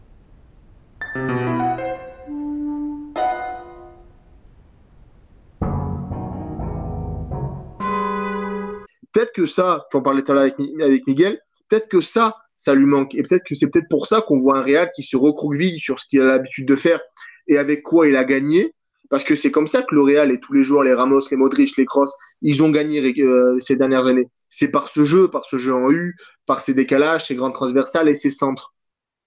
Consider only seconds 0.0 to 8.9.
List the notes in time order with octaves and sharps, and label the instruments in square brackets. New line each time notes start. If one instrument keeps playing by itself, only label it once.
[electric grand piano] A6
C3
B2
E4
F#5
C5
[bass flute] D4
[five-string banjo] F4 B4 D#5 F#5
[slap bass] F2 C#3 F#3 A#3
F#2 B2 D#3
D2 D#3
G#1 E2 C3
F#1 C2 F#3
[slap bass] G3 [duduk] G#4 [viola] B4 [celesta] C6